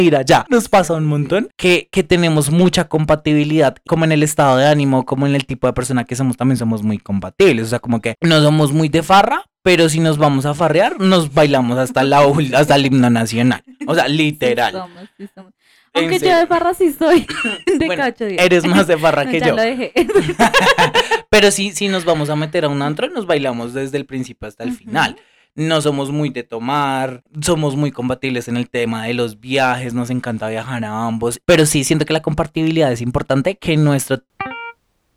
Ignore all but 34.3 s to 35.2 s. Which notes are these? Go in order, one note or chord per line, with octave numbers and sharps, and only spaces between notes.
G4
C4
A#4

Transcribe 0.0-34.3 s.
ir allá. Nos pasa un montón que, que tenemos mucha compatibilidad, como en el estado de ánimo, como en el tipo de persona que somos, también somos muy compatibles. O sea, como que no somos muy de farra, pero si nos vamos a farrear, nos bailamos hasta, la, hasta el himno nacional. O sea, Sí literal. somos, sí somos. Aunque yo de barra sí soy de Bueno, cacho. digo. Eres más de farra que ya yo. lo dejé. Pero sí, sí nos vamos a meter a un antro, nos bailamos desde el principio hasta el final. No somos muy de tomar, somos muy compatibles en el tema de los viajes, nos encanta viajar a ambos, pero sí siento que la compatibilidad es importante, que en, nuestro,